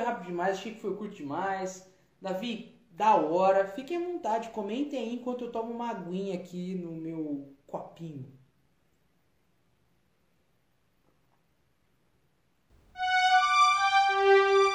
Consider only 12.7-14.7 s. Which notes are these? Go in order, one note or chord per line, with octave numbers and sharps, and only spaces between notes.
F#5
D6
G5
G4
D6